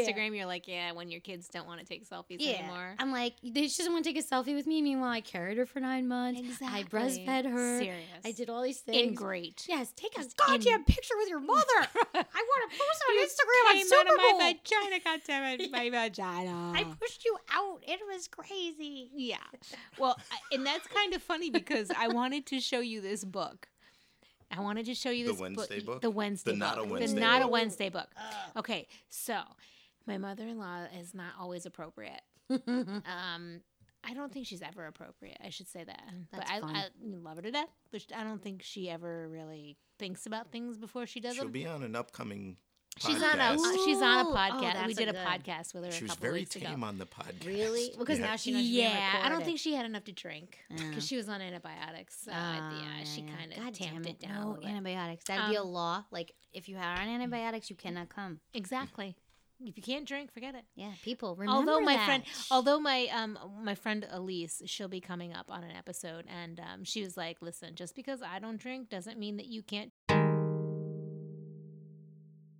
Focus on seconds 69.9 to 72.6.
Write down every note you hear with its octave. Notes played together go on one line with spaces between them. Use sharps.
D#3 G3 G#3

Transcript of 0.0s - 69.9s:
Instagram? You're like, yeah, when your kids don't want to take selfies Yeah. anymore. I'm like, they- she doesn't want to take a selfie with me. Meanwhile, I carried her for nine months. Exactly. I breastfed her. Serious. I did all these things. in great. Yes, take a Just goddamn in- picture with your mother. I want to post it on You Instagram on came Super out of Bowl. my vagina, goddammit, my vagina. I pushed you out. It was crazy. Yeah. Well, and that's kind of funny because I wanted to show you this book. I wanted to show you The this Wednesday book? The Wednesday The Not a book. Wednesday the Not a book. Wednesday book. Okay, so my mother-in-law is not always appropriate. um, I don't think she's ever appropriate. I should say that. That's but I, fun. I love her to death. But I don't think she ever really thinks about things before she does She'll them. be on an upcoming She's on a podcast. uh, she's on a Ooh. Oh, podcast. we did a a good. podcast with her She a was very weeks tame ago. on the podcast. Really? Because Yeah. now she knows she's being Yeah, I don't think she had enough to drink Yeah. because she was on antibiotics. So Ah, yeah, she yeah. kind of God tamped it, down No antibiotics. That'd be a Um, law. Like if you are on antibiotics, you cannot come. Exactly. If you can't drink, forget it. Yeah, people remember although my that. friend, although my um my friend Elise, she'll be coming up on an episode, and um, she was like, "Listen, just because I don't drink doesn't mean that you can't